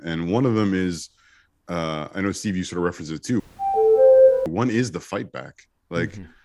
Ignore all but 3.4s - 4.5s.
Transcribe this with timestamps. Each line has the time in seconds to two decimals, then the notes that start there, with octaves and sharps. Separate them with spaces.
3.59 G5
3.75 A4
3.97 C5
4.29 B4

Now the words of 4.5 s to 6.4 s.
One is the fight back. Like Mhm.